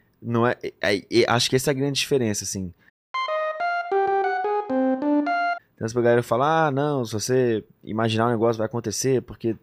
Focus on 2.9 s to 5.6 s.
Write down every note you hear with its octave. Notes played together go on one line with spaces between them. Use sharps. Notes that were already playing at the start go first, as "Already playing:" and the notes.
C6
D#5
F5
G4
G4
F#5
G#4
C4
D4
F5